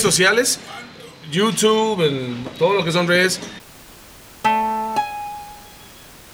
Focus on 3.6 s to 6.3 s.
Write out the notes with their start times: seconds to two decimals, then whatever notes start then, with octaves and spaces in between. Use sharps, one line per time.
4.44 A3
4.96 G#5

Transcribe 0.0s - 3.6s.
sociales, YouTube, en todo lo que son redes.